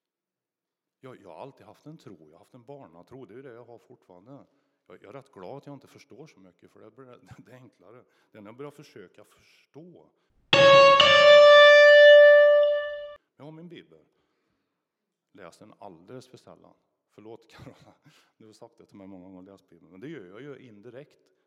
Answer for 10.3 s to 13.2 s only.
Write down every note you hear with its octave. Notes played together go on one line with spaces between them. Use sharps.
C#5
D5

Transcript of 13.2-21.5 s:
Jag har min bibel. Läser den alldeles för sällan. Förlåt Carola, du har sagt det till mig många gånger, läs Bibeln. Men det gör jag ju indirekt.